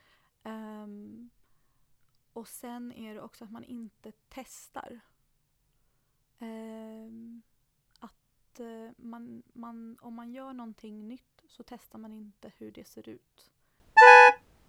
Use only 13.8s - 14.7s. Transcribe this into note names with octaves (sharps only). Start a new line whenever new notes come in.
B4 G#5 A5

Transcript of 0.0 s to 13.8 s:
Um, och sen är det också att man inte testar. Um, att äh, man, man, om man gör någonting nytt så testar man inte hur det ser ut.